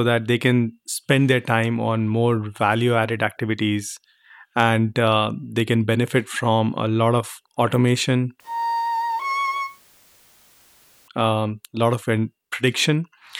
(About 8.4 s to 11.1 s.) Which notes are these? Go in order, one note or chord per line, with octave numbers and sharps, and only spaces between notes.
A#5
C#6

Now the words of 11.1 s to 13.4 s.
a um, lot of prediction,